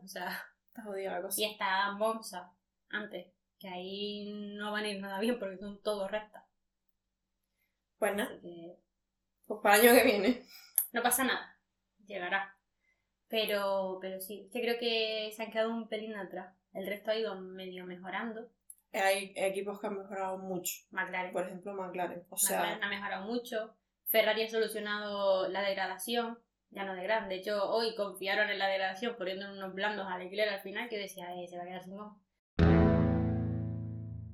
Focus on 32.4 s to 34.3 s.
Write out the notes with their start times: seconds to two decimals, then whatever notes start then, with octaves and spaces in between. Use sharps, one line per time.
32.59 E2 A2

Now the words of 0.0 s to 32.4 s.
O sea, Está jodida la cosa. y está Monza antes, que ahí no van a ir nada bien porque son todos rectas. Pues nada, que pues para el año que viene. no pasa nada, llegará. Pero, pero sí, que creo que se han quedado un pelín atrás. El resto ha ido medio mejorando. Hay equipos que han mejorado mucho. McLaren, Por ejemplo, McLaren. O sea, McLaren ha mejorado mucho. Ferrari ha solucionado la degradación, ya no de gran. De hecho, hoy confiaron en la degradación poniendo unos blandos a Leclerc al final que decía, eh, se va a quedar sin goma.